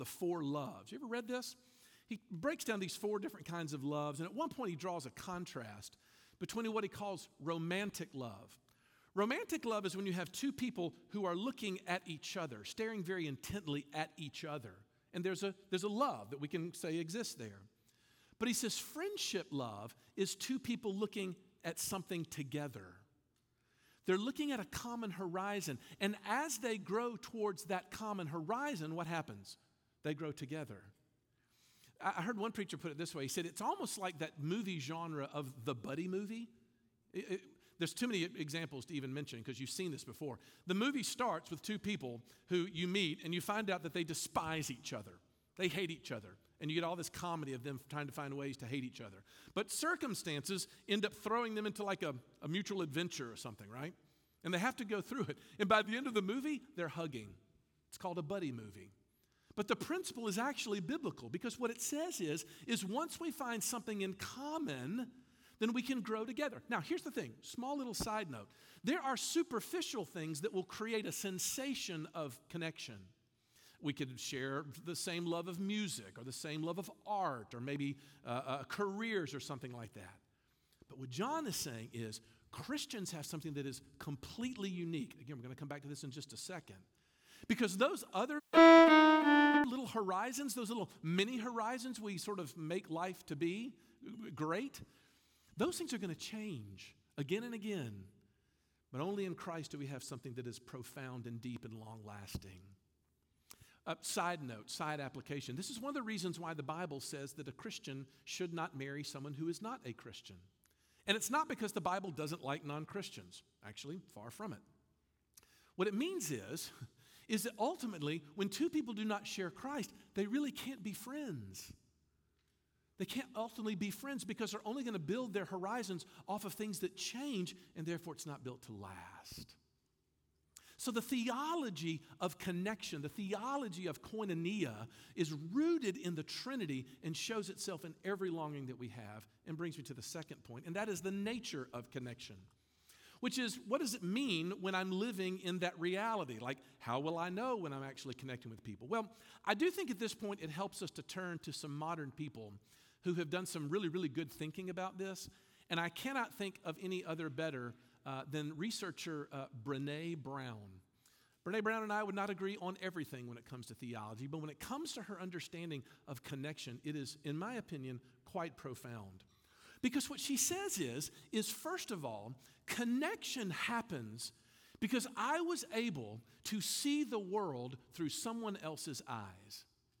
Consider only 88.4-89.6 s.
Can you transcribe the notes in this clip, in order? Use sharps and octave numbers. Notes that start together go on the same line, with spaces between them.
E4
D#4
D4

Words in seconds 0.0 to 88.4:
The Four Loves. You ever read this? He breaks down these four different kinds of loves, and at one point he draws a contrast between what he calls romantic love. Romantic love is when you have two people who are looking at each other, staring very intently at each other. And there's a, there's a love that we can say exists there. But he says friendship love is two people looking at something together. They're looking at a common horizon. And as they grow towards that common horizon, what happens? They grow together. I heard one preacher put it this way. He said, It's almost like that movie genre of the buddy movie. It, it, there's too many examples to even mention because you've seen this before. The movie starts with two people who you meet and you find out that they despise each other, they hate each other and you get all this comedy of them trying to find ways to hate each other. But circumstances end up throwing them into like a, a mutual adventure or something, right? And they have to go through it. And by the end of the movie, they're hugging. It's called a buddy movie. But the principle is actually biblical because what it says is, is once we find something in common, then we can grow together. Now, here's the thing small little side note. There are superficial things that will create a sensation of connection. We could share the same love of music or the same love of art or maybe uh, uh, careers or something like that. But what John is saying is Christians have something that is completely unique. Again, we're going to come back to this in just a second. Because those other